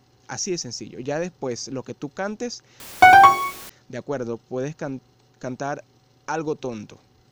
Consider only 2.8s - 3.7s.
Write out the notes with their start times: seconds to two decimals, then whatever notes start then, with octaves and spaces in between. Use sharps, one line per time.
3.02 F#5
3.13 G5
3.23 C#6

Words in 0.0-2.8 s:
Así de sencillo. Ya después, lo que tú cantes,